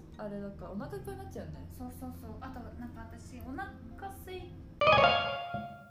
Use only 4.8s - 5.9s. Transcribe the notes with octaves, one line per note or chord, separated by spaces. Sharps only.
D5
D#5
G#5
C#5
F5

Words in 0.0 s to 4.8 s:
あれだからお腹いっぱいになっちゃうね。そうそうそう。あとなんか私お腹すい